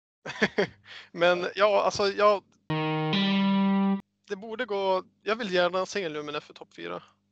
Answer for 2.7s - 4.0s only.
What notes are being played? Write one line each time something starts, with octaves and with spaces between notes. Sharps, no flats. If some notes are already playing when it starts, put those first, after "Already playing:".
Already playing: D#3
G3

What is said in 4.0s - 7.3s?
det borde gå. Jag vill gärna se en Lumine för topp 4.